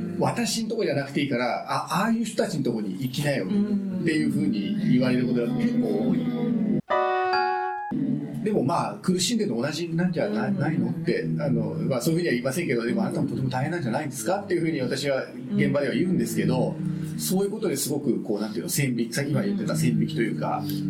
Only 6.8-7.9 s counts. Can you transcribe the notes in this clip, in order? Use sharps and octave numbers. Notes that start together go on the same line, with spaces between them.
F#4 D5 D#5 B5
G#5 F6 G#6